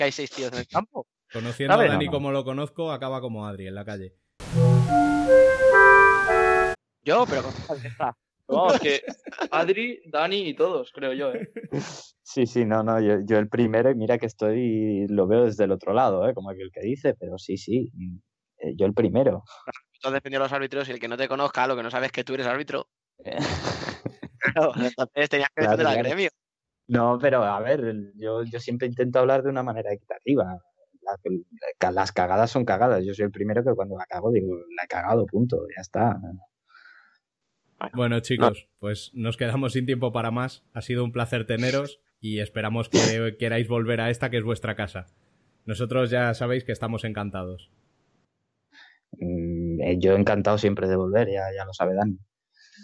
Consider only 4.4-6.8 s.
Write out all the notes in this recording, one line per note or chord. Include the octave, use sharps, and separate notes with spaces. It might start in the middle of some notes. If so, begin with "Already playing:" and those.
B2 E3
D4 F5
C5
G4 A4 G5 B5 D6
F#4 A4 E5 F#5 G#5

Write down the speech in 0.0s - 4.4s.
que hay 6 tíos en el campo. Conociendo a Dani como lo conozco, acaba como Adri en la calle.